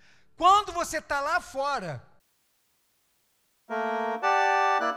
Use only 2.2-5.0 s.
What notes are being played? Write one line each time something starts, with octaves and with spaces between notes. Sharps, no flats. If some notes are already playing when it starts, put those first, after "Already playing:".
A3 A#3 A#4
G4 D5 F#5 A5
A#3 E4 D5 F#6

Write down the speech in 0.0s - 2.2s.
Quando você está lá fora,